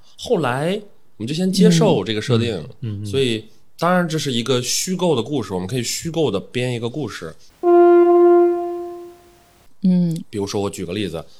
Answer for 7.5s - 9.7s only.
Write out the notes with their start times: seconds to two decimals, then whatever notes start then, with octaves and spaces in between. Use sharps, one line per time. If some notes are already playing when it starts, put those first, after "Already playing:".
7.64 F4
8.06 F4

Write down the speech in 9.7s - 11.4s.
嗯比如说，我举个例子